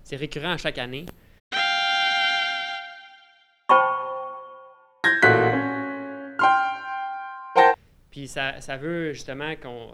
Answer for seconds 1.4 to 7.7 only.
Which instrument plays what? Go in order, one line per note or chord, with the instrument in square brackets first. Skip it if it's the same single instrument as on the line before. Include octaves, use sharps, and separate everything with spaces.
[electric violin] F5 G5
[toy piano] C5 G5 A5 B5 C#6
[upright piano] G6 G#6 A#6
A1 A#2 A3 F#4 F#6 B6
C#4
G5 C6 F6
A#4 C5 F#5 G5 A5 A#6